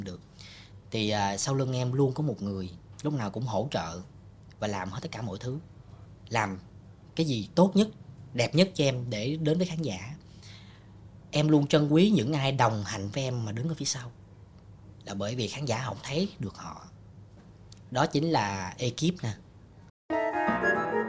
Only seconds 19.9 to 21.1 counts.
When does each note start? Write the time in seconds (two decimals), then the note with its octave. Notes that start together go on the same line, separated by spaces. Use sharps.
20.10 D#4 A4 E5 A#5
20.33 D#4 F4 G#5
20.47 B1 D#6
20.62 F#3 G3 A3 F4 G#6
20.75 E3 E6
20.90 A2 G#4 A#4